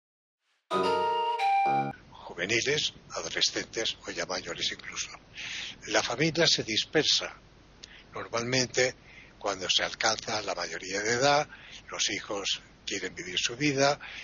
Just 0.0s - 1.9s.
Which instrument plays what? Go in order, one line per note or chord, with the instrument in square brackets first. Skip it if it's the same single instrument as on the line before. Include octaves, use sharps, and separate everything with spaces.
[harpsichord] C2 F#2 E4 [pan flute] D#6
[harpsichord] A4 A#4 D#5 [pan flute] A#5
[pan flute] G5
[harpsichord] C#2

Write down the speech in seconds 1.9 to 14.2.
juveniles, adolescentes o ya mayores incluso. La familia se dispersa. Normalmente, cuando se alcanza la mayoría de edad, los hijos quieren vivir su vida,